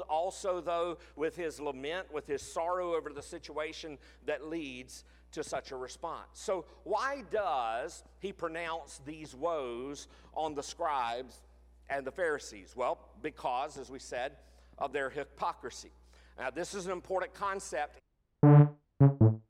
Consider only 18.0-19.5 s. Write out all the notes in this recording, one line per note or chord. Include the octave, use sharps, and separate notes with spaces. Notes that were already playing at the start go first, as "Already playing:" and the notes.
D3
C#3
A2